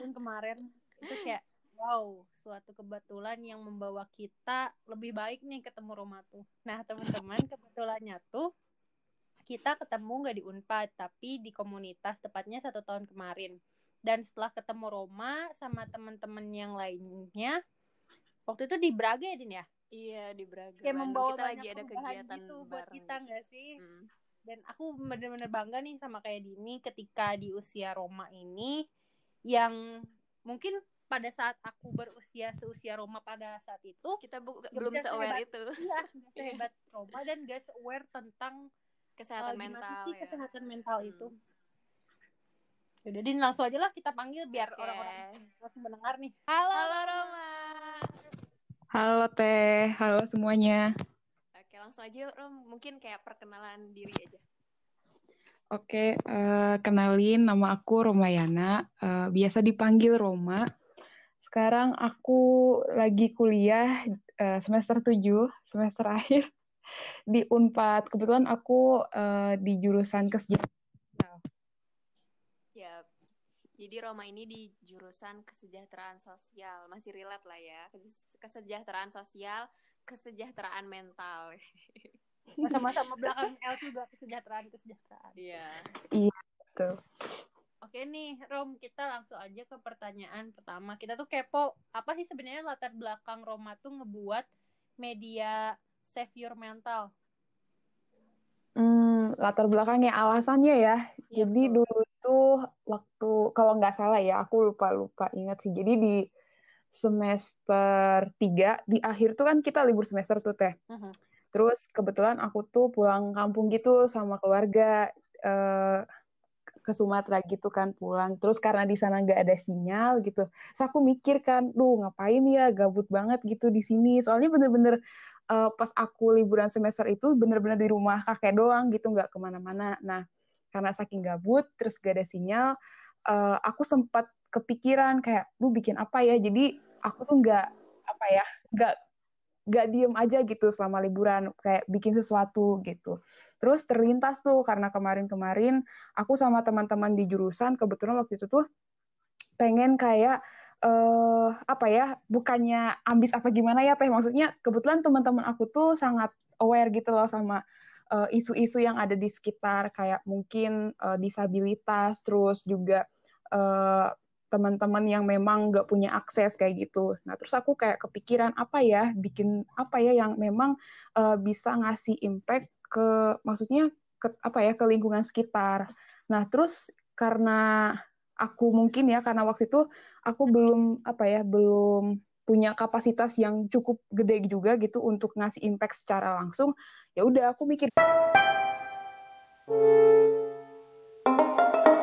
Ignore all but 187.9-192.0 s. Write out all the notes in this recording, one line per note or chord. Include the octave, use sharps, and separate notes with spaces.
E5
G5
C#3 A4
C4
D#4
F5
E5
D#4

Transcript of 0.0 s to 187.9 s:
kemarin itu kayak wow suatu kebetulan yang membawa kita lebih baik nih ketemu Roma tuh. Nah teman-teman kebetulannya tuh kita ketemu nggak di Unpad tapi di komunitas tepatnya satu tahun kemarin. Dan setelah ketemu Roma sama teman-teman yang lainnya waktu itu di Braga ya Din ya? Iya di Braga. Kayak membawa kita lagi ada kegiatan gitu bareng buat kita nggak sih? Hmm. dan aku bener-bener bangga nih sama kayak Dini ketika di usia Roma ini yang mungkin pada saat aku berusia seusia Roma pada saat itu kita bu belum se-aware itu. iya gak sehebat Roma dan gak se-aware tentang kesehatan uh, mental sih ya. kesehatan mental Hmm. itu Yaudah, Din, langsung aja lah kita panggil biar Oke. orang-orang langsung mendengar nih. Halo. Halo Roma. Halo Teh, halo semuanya. Oke, langsung aja Rom. Mungkin kayak perkenalan diri aja. Oke, eh, kenalin nama aku Romayana, eh, biasa dipanggil Roma. Sekarang aku lagi kuliah eh, semester 7, semester akhir di Unpad. Kebetulan aku eh, di jurusan kesejahteraan. Ya. Jadi Roma ini di jurusan kesejahteraan sosial. Masih relate lah ya. Kes- Kesejahteraan sosial, kesejahteraan mental. Sama-sama belakang L juga kesejahteraan kesejahteraan. Iya. Tuh. Oke nih, Rom, kita langsung aja ke pertanyaan pertama. Kita tuh kepo, apa sih sebenarnya latar belakang Roma tuh ngebuat media Save Your Mental? Hmm, latar belakangnya alasannya ya. Iya, Jadi betul. dulu tuh waktu kalau nggak salah ya, aku lupa lupa ingat sih. Jadi di semester 3 di akhir tuh kan kita libur semester tuh teh. Mhm. Terus kebetulan aku tuh pulang kampung gitu sama keluarga eh, ke Sumatera gitu kan pulang. Terus karena di sana nggak ada sinyal gitu, terus aku mikir kan, duh ngapain ya gabut banget gitu di sini. Soalnya bener-bener eh, pas aku liburan semester itu bener-bener di rumah kakek doang gitu, nggak ke mana-mana. Nah karena saking gabut, terus gak ada sinyal, eh, aku sempat kepikiran kayak, duh bikin apa ya? Jadi aku tuh nggak apa ya, nggak nggak diem aja gitu selama liburan kayak bikin sesuatu gitu. Terus terlintas tuh karena kemarin-kemarin aku sama teman-teman di jurusan kebetulan waktu itu tuh pengen kayak eh apa ya bukannya ambis apa gimana ya teh? Maksudnya kebetulan teman-teman aku tuh sangat aware gitu loh sama eh, isu-isu yang ada di sekitar kayak mungkin eh, disabilitas terus juga eh, teman-teman yang memang nggak punya akses kayak gitu. Nah, terus aku kayak kepikiran apa ya, bikin apa ya yang memang uh, bisa ngasih impact ke, maksudnya ke apa ya ke lingkungan sekitar. Nah, terus karena aku mungkin ya karena waktu itu aku belum apa ya belum punya kapasitas yang cukup gede juga gitu untuk ngasih impact secara langsung ya udah aku mikir